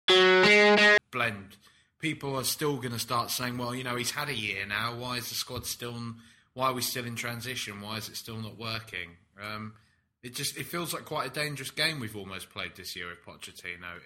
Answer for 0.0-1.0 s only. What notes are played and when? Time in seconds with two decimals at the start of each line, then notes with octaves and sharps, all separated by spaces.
0.10 F#3
0.43 G#3
0.77 G#3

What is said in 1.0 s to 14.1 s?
blend. People are still going to start saying, well, you know, he's had a year now. Why is the squad still? Why are we still in transition? Why is it still not working? Um, it just it feels like quite a dangerous game we've almost played this year with Pochettino.